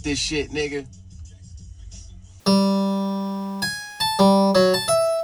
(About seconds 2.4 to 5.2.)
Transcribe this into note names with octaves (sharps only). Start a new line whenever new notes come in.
G3
G#5
A5
G3
F#3
A5
E5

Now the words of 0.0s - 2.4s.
this shit, nigga.